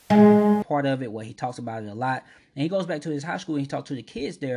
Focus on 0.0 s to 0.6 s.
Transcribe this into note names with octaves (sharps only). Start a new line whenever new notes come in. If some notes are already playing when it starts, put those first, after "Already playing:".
G#3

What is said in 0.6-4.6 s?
part of it where he talks about it a lot. And he goes back to his high school and he talks to the kids there